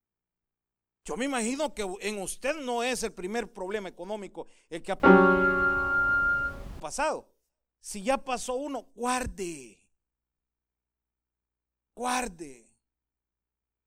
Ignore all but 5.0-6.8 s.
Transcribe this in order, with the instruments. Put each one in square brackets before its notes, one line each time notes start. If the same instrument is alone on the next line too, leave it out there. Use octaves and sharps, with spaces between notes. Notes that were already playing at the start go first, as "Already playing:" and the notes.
[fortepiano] F#3 G3 C#4 [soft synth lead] F6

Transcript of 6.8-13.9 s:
pasado. Si ya pasó uno, guarde. Guarde.